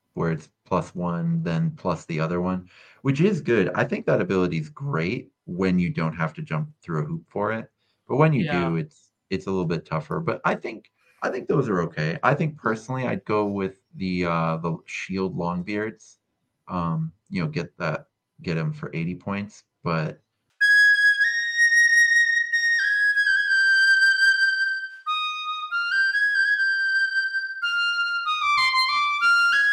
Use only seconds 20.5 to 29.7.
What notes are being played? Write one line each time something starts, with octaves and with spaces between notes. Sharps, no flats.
G#6
G#6
A#6
A#6
G6
G#6
G#6
G6
G#6
G6
D#6
F6
G6
G#6
G6
G#6
G6
F6
D#6
D6
C6
C6
D6
F6
G#6